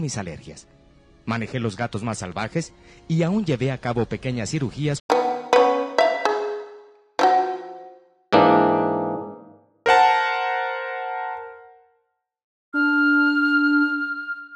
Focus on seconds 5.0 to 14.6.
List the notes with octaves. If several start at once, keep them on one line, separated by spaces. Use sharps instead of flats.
D#3 B3
B3 C#4
E5 F5
G#4
F3 E4 F#4
G#2 E3 A#3 D4
A#4 C5 F#5 A5
D4 F6